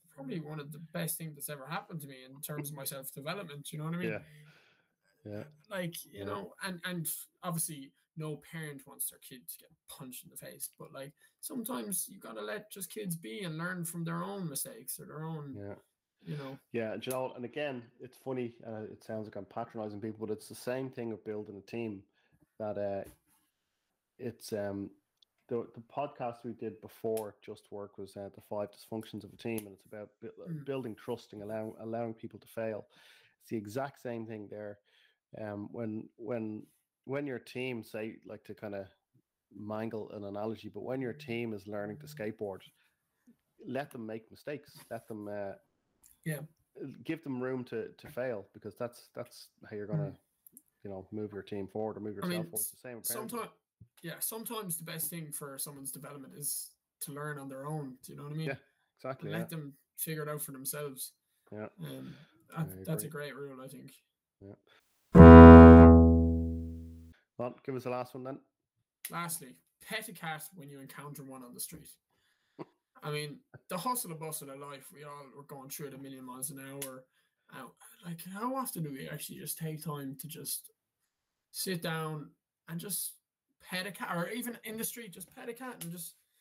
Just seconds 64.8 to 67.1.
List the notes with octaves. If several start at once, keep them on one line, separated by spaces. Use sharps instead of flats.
E2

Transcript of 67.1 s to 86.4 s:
Well, give us the last one then. Lastly, pet a cat when you encounter one on the street. I mean, the hustle and bustle of life, we all were going through at a million miles an hour. Like, how often do we actually just take time to just sit down and just pet a cat, or even in the street, just pet a cat and just,